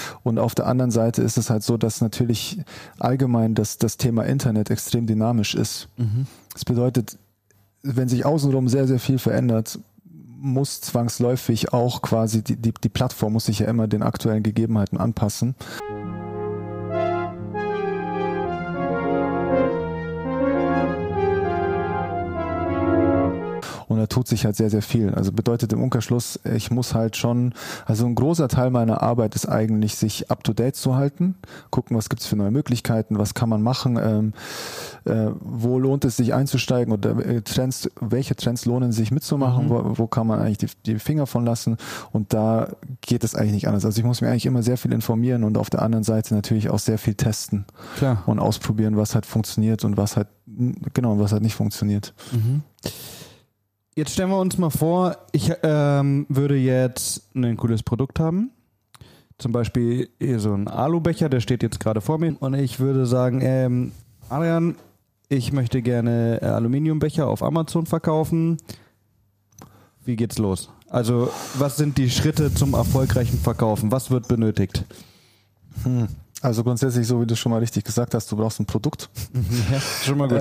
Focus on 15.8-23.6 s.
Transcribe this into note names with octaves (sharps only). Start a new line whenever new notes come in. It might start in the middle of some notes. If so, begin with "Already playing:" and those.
Already playing: G#4
G#2
F3
G#2
F3
G#2
F3
G#2
E5
F3 F4 F5
G#2
F3
G#2
F3 G#4 G#5
G#2 G4 G5
F3
G#2
F3 G4 G5
G#2
E2 F4 F5
F3
C3 C#4 C#5
E2 A#4
E2 G#4
F3
C3
E2 C4 C5
E3 A#4
E2
E3 A#4
E2
E3 C4 C5
E2 C#4 C#5
E3 F4 F5
E2 G#4 G#5
F3 G#4 G#5
G2
F3 G4 G5
G2
F3 F4 F5
G2
F3
G2
E3
F2
E3 E4 E5
F2
E3 C#4 C#5
F2 A#4
E3 G#4
F2
F3 A#4
G#4